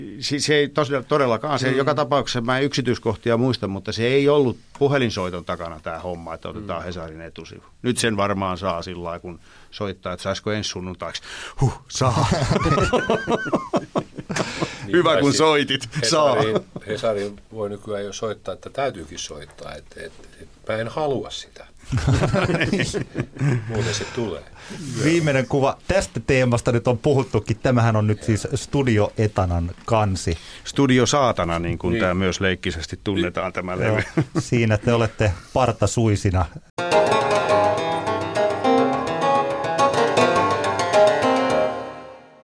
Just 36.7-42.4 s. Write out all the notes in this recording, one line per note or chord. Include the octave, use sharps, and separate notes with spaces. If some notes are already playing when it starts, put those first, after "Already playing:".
F3
D#2 G#3 A#3
C#3
A3
D#2
G#3
F3
G2 G#3
E3
E3
G2
G2 A3
E3
E3 G#3 A#3
G2
D2 A#3 C4
C#3
D2
E3
D2 B3 C#4
C#3
D2
E3
G2 B3 C#4
D3 A#3 C4
G2
A3 B3
F3
G2 A3
D3
G2
F3
D#2 G#3 A#3
D3
D#2 A#3 C4
F#3
D#2